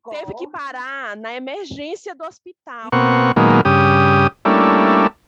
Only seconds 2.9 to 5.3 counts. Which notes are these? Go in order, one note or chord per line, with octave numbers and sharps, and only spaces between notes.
B2 A#3 C4 F#5 C#6
A#2 D#3 F#3 G#3 A#3 B3
G2 C#3 G4 D#6
G3 A3 A#3 C#4 D4 E4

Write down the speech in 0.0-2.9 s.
teve que parar na emergência do hospital.